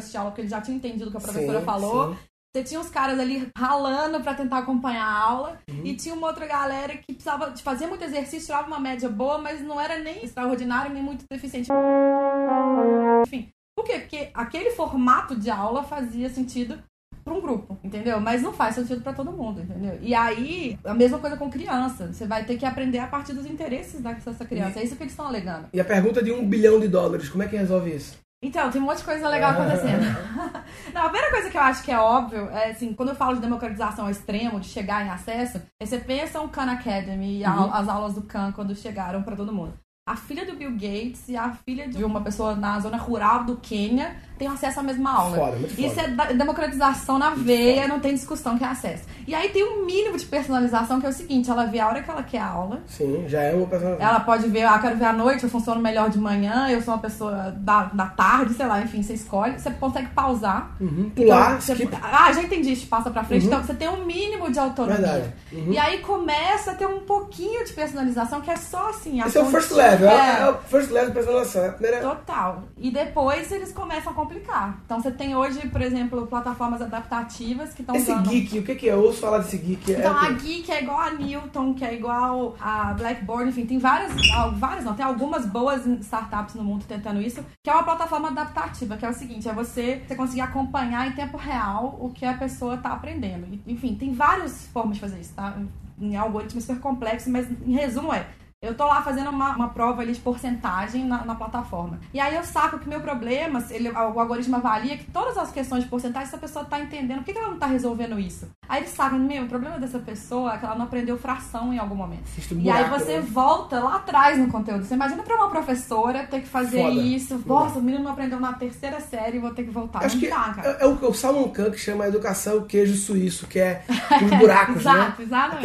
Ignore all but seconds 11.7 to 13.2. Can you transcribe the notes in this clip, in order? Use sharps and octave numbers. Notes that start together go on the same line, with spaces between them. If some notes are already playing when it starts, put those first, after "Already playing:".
Already playing: C#4
C#4
C4
A#3